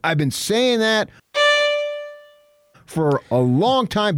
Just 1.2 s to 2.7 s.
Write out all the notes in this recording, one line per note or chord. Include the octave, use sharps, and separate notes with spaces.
D5